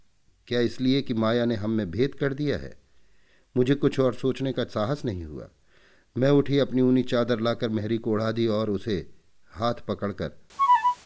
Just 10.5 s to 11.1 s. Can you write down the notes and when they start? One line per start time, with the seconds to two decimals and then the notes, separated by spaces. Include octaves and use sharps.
10.58 C#6
10.67 B5
10.75 A5
10.83 B5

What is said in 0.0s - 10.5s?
क्या इसलिए कि माया ने हम में भेद कर दिया है? मुझे कुछ और सोचने का साहस नहीं हुआ। मैं उठी, अपनी ऊनी चादर लाकर मेहरी को उड़ा दी और उसे हाथ पकड़कर